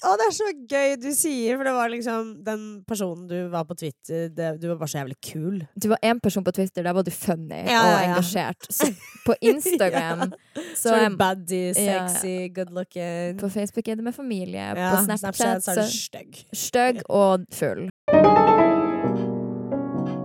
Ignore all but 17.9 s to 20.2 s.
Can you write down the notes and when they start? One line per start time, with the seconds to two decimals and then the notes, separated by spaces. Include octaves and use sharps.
18.08 D5
18.13 F#2 D3 G3 D#4 D#5
18.24 G#4 G#5
18.36 A4 A5
18.47 A4 A5
18.58 E4 E5
19.03 B2 G3 A#3 D4
19.72 C#4 C#5
19.94 C#3 F#3 B3 D#4